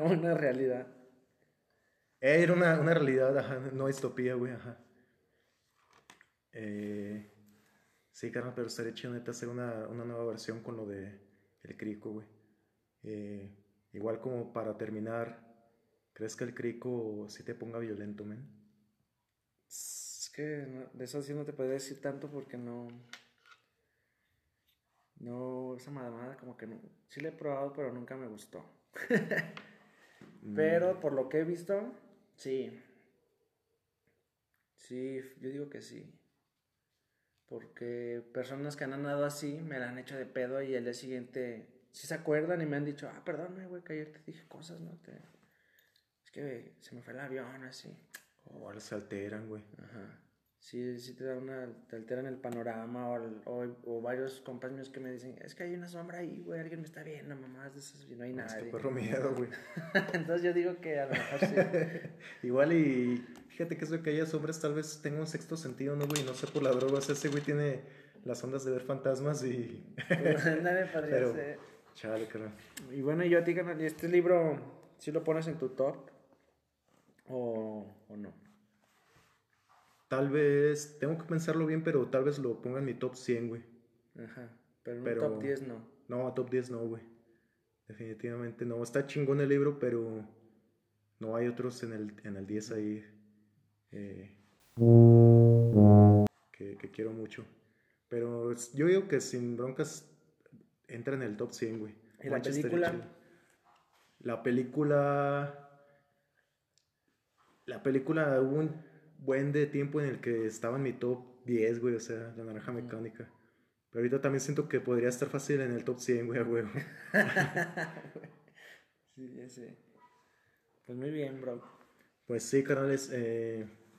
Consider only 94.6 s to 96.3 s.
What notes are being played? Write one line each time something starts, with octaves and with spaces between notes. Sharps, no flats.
A#2
G#2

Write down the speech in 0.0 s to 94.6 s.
como una realidad. Eh, era una, una realidad, ajá, no utopía, güey, ajá. Eh, sí, carnal, pero estaría chido neta hacer una, una, nueva versión con lo de El Crico, güey. Eh, igual como para terminar, ¿crees que el Crico sí te ponga violento, men? Es que de eso sí no te podría decir tanto porque no... No, esa mamada como que no. Sí la he probado, pero nunca me gustó. pero por lo que he visto, sí. Sí, yo digo que sí. Porque personas que han andado así me la han hecho de pedo y el día siguiente sí se acuerdan y me han dicho, ah, perdóname, güey, que ayer te dije cosas, ¿no? Te... Es que se me fue el avión así. O ahora se alteran, güey. Ajá sí, sí te da una, te alteran el panorama o, o, varios compas míos que me dicen, es que hay una sombra ahí, güey, alguien me está viendo, mamás de esas, y no hay nada. perro miedo, güey. Entonces yo digo que a lo mejor sí. Igual y fíjate que eso de que haya sombras tal vez tenga un sexto sentido, ¿no, güey? No sé por la droga, o sea, ese güey tiene las ondas de ver fantasmas y... Nadie podría Pero, ser. Chale, carnal. Y bueno, y yo a ti, ¿y este libro sí lo pones en tu top o, o no? Tal vez, tengo que pensarlo bien, pero tal vez lo ponga en mi top 100, güey. Ajá, pero en top 10 no. No, top 10 no, güey. Definitivamente no. Está chingón el libro, pero no hay otros en el, en el 10 ahí eh,